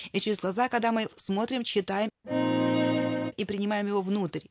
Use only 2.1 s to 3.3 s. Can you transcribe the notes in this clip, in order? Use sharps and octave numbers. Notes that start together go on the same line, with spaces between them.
A#2 F3 C4 D#4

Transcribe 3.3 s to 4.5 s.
и принимаем его внутрь.